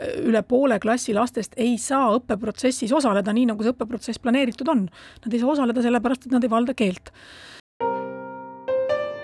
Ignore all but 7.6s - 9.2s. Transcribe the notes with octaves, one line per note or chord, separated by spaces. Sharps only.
C3 G3 C4 A#4
C5
D5